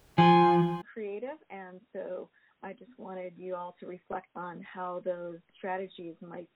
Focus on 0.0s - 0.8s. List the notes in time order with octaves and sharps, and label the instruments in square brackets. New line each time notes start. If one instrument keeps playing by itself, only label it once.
[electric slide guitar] F3 [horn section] G#5